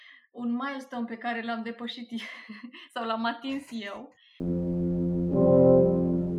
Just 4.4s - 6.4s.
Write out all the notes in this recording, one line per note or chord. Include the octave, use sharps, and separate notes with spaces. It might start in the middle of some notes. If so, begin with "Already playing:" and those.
Already playing: F2
F2 C3 G3 C4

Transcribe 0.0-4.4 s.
un milestone pe care l-am depășit sau l-am atins eu.